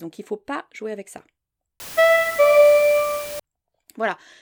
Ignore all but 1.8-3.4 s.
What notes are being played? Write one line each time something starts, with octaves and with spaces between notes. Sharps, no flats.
E5
D5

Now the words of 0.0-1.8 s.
Donc il ne faut pas jouer avec ça.